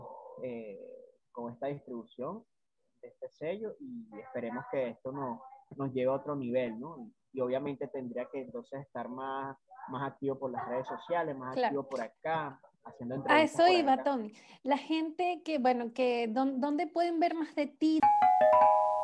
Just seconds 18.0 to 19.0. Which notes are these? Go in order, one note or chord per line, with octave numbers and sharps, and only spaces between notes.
G#5
F#5
D#5
B5
G#5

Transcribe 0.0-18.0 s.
eh, con esta distribución de este sello y esperemos que esto nos, nos lleve a otro nivel, ¿no? y obviamente tendría que entonces estar más, más activo por las redes sociales, más activo por acá. A eso iba, Tony. La gente que, bueno, que ¿dónde pueden ver más de ti?